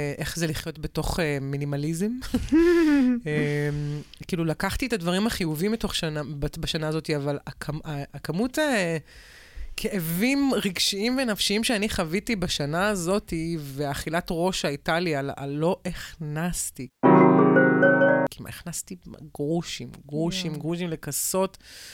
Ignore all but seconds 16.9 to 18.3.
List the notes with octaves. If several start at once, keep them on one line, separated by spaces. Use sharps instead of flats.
C3 D#3 F#3 F4
G4
F#4
G#4
C5
C#5
C#5
D5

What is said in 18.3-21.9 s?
כי מה הכנסתי גרושים, גרושים, yeah. גרושים לכסות